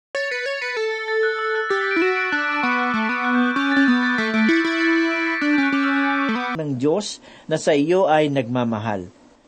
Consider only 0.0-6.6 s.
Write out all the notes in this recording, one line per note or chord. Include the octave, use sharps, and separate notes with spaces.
C#5 A6
B4 C#7
C#5
B4 C#7
A4 A6
A6
F#6
E6
F#6
G4 A6
B6
D7
E4
F#4 E7
D7
D4 F#6
F#6
D6
E6
B3 C#6
F#6
A3
B3
F#6
G6
F#6
C#4 G6
C#4 A6
B3 G6
A6
A3 B6
A3 D7
E4 C#7
E4 A6
A6
D7
D7
B6
D4 A6
G6
C#4 F#6
C#4 D6
E6
F#6
G6
F#6
A3
B3 G6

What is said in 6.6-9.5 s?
ng Diyos na sa iyo ay nagmamahal.